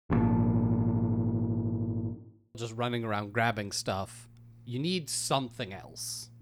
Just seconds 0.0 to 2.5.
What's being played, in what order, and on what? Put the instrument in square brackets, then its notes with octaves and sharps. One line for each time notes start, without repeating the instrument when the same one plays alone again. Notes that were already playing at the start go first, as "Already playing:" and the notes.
[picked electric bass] G#1 G2 A#2 F3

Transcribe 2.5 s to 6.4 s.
just running around grabbing stuff. You need something else.